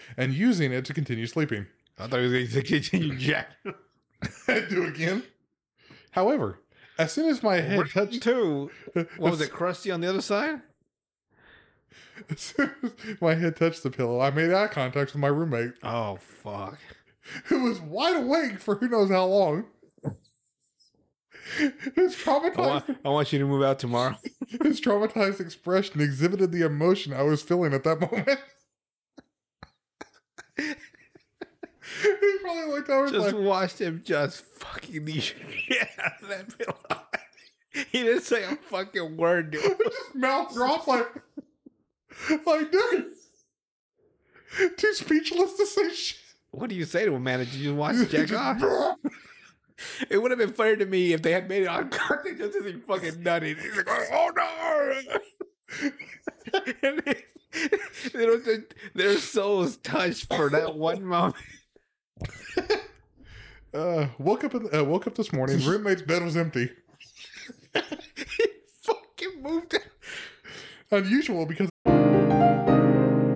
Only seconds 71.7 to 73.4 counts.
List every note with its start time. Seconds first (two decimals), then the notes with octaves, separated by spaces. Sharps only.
71.85 C3 D#3 G#3 D4 F4
72.13 G4
72.30 G5
72.40 F5
72.66 C3 D#3 G#3 D4 D#5
72.95 C5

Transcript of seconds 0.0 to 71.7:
and using it to continue sleeping. I thought he was going to continue jack. Do again. However, as soon as my head touched, Two. What was it? Crusty on the other side? as soon as my head touched the pillow, I made eye contact with my roommate, Oh fuck! who was wide awake for who knows how long. His I traumatized, want, I want you to move out tomorrow. his traumatized expression exhibited the emotion I was feeling at that moment. Looked over Just like, watched him just fucking the shit out of that pillow. He didn't say a fucking word, dude. just mouth dropped like, like, dude, too speechless to say shit. What do you say to him, man? Did you watch Jack off? It would have been funnier to me if they had made it on content just as he fucking nutted. He's like, oh no! and they, they don't, their souls touched for that one moment. Uh, woke up, in, uh, woke up this morning. Roommate's bed was empty. he fucking moved it. Unusual because